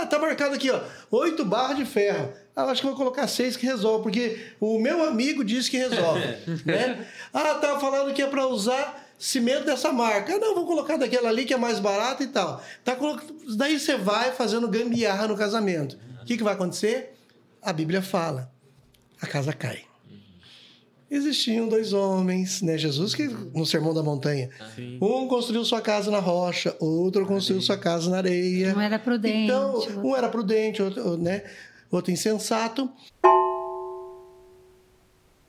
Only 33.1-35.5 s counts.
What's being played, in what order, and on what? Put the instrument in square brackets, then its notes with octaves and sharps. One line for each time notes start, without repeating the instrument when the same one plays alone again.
[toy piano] F#4 E5 G#5 A5 C6